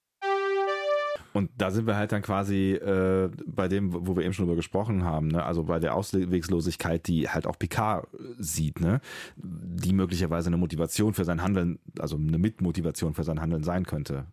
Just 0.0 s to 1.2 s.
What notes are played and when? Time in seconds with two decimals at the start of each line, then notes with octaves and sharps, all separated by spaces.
0.21 G4
0.67 D5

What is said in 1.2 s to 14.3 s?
Und da sind wir halt dann quasi äh, bei dem, wo wir eben schon drüber gesprochen haben, ne? also bei der Auswegslosigkeit, die halt auch Picard sieht, ne? die möglicherweise eine Motivation für sein Handeln, also eine Mitmotivation für sein Handeln sein könnte.